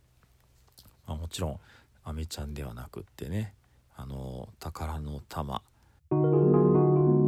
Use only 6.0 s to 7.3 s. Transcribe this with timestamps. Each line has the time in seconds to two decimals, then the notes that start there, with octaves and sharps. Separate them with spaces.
6.11 D3 D#4 F#4
6.24 A#4
6.33 F4 G#4
6.43 F#3 B3
6.54 F4 G#4
6.74 D3 D#4 F#4
6.96 F4
7.07 G#3 B3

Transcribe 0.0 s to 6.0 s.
まあ、もちろんアメちゃんではなくってねあの宝の玉